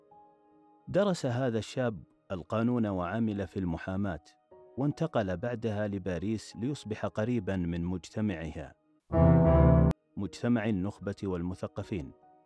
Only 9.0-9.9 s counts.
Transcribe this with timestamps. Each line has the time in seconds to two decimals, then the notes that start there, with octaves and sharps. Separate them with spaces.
9.12 E2 C3 E3
9.44 D2 C3 E3